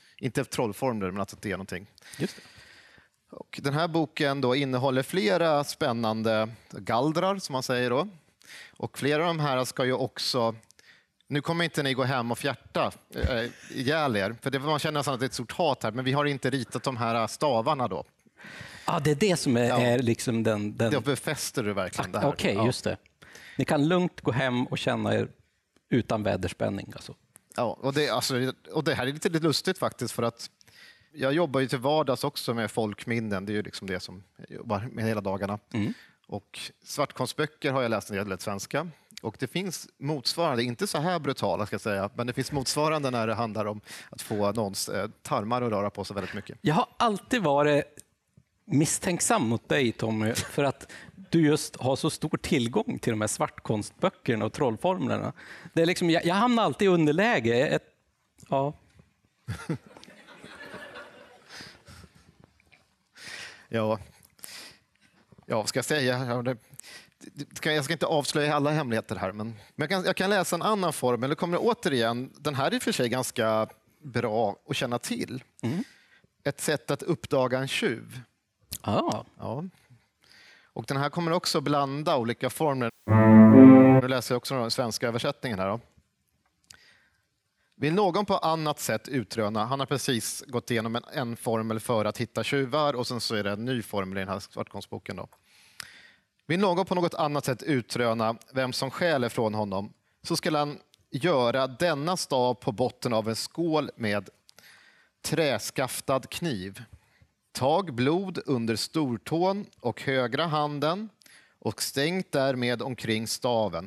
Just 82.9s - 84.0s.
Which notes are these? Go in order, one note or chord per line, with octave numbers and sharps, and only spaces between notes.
A2
C3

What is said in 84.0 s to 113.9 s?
Nu läser jag också den svenska översättningen. här. Då. Vill någon på annat sätt utröna, han har precis gått igenom en, en formel för att hitta tjuvar och sen så är det en ny formel i den här svartkonstboken. Då. Vill någon på något annat sätt utröna vem som stjäl från honom så ska han göra denna stav på botten av en skål med träskaftad kniv. Tag blod under stortån och högra handen och stängt därmed omkring staven.